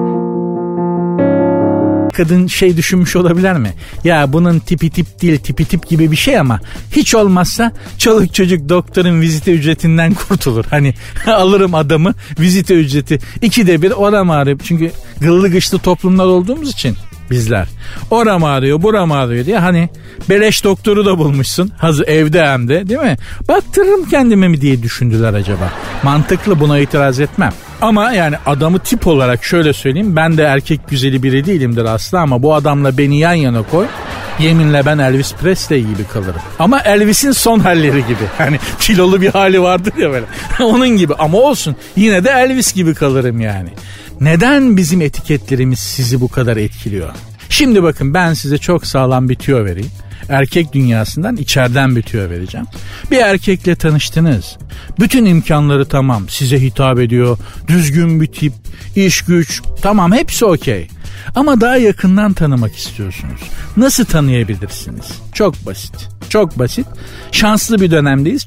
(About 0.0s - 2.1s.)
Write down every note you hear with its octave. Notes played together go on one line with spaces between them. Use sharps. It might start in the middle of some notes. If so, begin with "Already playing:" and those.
Already playing: F3 A#3
F3
F3
F3
F3
F3
G#2 C#4
F3
G#2
G#2